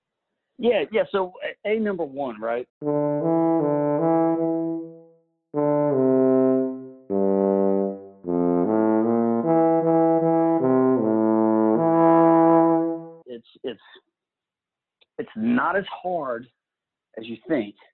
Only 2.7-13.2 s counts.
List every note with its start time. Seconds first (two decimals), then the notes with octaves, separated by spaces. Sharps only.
2.82 D3
3.21 E3
3.60 D3
3.99 E3
4.38 E3
5.55 D3
5.93 C3
7.10 G2
8.26 F2
8.65 A2
9.04 A#2
9.43 E3
9.82 E3
10.21 E3
10.60 C3
10.99 A2
11.77 E3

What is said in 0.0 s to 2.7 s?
Yeah, yeah. So a number one, right?